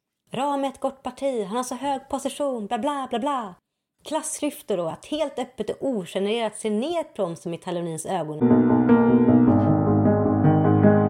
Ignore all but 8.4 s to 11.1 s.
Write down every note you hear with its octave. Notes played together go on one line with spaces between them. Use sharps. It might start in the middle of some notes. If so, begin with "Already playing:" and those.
Already playing: B1 B2 A#3
B1
B1
A#3
B2
B1
G#1
D#3
G#2
G#3
G#1
D#3
G#2
G#3